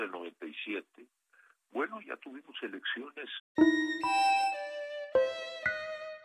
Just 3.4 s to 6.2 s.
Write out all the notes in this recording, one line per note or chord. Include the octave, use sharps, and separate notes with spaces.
D#4 E4 A#6
G5 B5 E7
D5
C5 E5
D#5 F#6 B6 C7